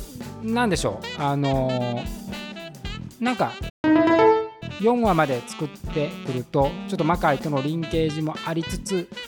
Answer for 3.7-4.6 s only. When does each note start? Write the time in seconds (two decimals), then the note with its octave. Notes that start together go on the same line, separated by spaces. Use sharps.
3.84 D#4
3.96 E4
4.07 E4
4.19 A4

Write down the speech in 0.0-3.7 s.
うなんでしょうあのー、なんか